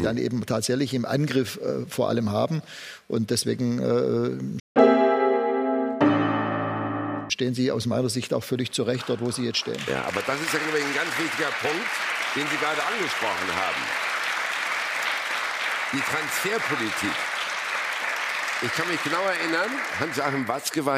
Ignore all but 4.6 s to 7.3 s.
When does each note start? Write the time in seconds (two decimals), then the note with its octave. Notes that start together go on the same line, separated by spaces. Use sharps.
4.76 A#3 C4 G4 G#4 E5
6.01 A1 D4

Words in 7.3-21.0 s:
stehen sie aus meiner Sicht auch völlig zurecht dort, wo sie jetzt stehen. Ja, aber das ist ja glaube ich, ein ganz wichtiger Punkt, den Sie gerade angesprochen haben. Die Transferpolitik. Ich kann mich genau erinnern, Hans-Joachim Watzke war